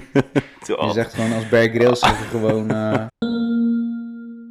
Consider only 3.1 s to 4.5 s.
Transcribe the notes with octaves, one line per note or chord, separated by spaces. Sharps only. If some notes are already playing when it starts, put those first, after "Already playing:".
A#3